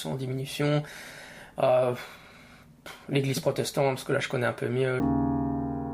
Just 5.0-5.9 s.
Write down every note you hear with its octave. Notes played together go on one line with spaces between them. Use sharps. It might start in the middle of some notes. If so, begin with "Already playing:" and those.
Already playing: D#2 C#3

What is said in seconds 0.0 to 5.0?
sont en diminution. Euh, L'Église protestante, parce que là je connais un peu mieux,